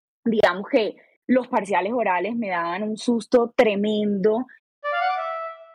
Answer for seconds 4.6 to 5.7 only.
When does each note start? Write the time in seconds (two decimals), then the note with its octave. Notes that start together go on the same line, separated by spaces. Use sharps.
4.84 D5
4.92 F5
5.01 F#5
5.09 D6
5.17 E5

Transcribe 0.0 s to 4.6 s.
digamos que los parciales orales me daban un susto tremendo.